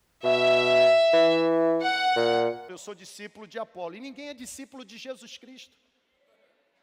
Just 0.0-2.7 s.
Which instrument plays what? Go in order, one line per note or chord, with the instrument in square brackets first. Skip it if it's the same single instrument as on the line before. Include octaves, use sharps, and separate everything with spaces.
[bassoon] B2 [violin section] E5
[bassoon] E3
[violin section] F#5
[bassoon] A#2